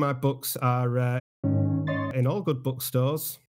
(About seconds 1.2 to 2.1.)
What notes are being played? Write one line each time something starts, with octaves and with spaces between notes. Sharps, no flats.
G#2 D#3 C#4
C#5 D#5 C6 A6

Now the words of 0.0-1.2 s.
my books are uh,